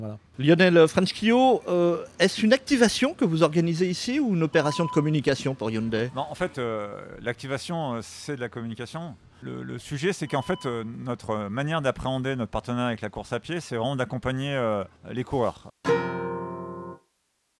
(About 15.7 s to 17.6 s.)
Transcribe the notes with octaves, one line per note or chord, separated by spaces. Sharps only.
F#2 C3 F3 A#4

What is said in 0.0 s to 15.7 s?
Voilà. Lionel Frenchkio, euh, est-ce une activation que vous organisez ici ou une opération de communication pour Hyundai? Non, en fait, euh, l'activation, c'est de la communication. Le, sujet, c'est qu'en fait, euh, notre manière d'appréhender notre partenariat avec la course à pied, c'est vraiment d'accompagner euh, les coureurs.